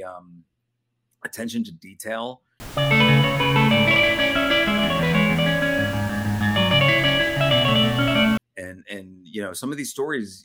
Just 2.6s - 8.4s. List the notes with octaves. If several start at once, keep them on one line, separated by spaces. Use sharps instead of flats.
C#3 D5
A3 A4
B4
C#3
C#3 C#5
C#3 B4
A3 A4
G#2 D5
E4 C#5
D5
E4
C#4 D5
C#4 E5
E4 D5
G#3 E5
D5
E2
C#5
E2 B4
G#3 C#5
E2
D5
C#4
C#4
G#2
G#2
G#2
G#2
G#2
F#3 D5
C#3 D5
C#5
E4
C#4 D5
E4
C#3 E5
B2 D5
A3 C#5
D5
B2
C#4
E5
A3 D5